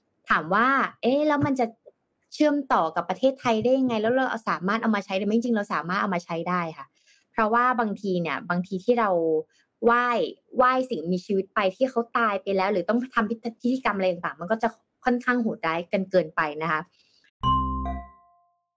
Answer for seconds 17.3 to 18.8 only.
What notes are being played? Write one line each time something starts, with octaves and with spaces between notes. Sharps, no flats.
C2 C3 C6
F5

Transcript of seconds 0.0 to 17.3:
ถามว่าเอ๊ะแล้วมันจะเชื่อมต่อกับประเทศไทยได้ยังไง แล้วเราสามารถเอามาใช้ได้ไหมจริงๆเราสามารถเอามาใช้ได้ค่ะเพราะว่าบางทีเนี่ย บางทีที่เราไหว้ไหว้สิ่งมีชีวิตไปที่เขาตายไปแล้ว หรือต้องทำพิธีกรรมอะไรต่างๆ มันก็จะค่อนข้างโหดร้ายกันเกินไปนะคะ